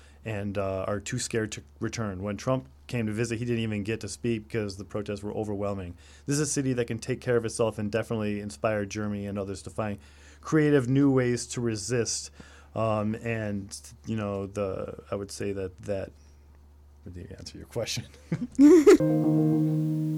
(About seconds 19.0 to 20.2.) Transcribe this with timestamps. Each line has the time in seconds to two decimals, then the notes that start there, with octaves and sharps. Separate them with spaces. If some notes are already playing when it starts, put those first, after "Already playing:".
Already playing: D#3 C5
19.09 A#3
19.24 D#3
19.38 A#3
19.52 D#3